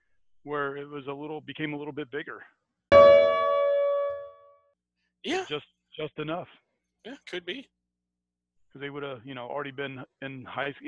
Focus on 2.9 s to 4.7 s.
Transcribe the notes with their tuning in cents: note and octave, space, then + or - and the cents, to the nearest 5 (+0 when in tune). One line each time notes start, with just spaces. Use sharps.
A#4 +0 C#5 +40 E5 -30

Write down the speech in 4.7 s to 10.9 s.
yeah, just just enough. yeah, could be. because they would have, you know, already been in high school.